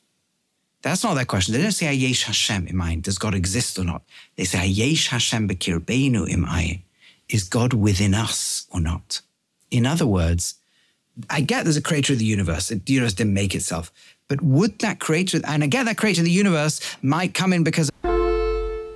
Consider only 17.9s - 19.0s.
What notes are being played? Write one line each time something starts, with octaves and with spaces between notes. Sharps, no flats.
G1 F4 A4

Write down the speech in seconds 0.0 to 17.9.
That's not their question. They don't say Hayesh Hashem in mind. Does God exist or not? They say Hayesh Hashem bekirbeinu im Is God within us or not? In other words, I get there's a creator of the universe. The universe didn't make itself. But would that creator, and again, that creator of the universe might come in because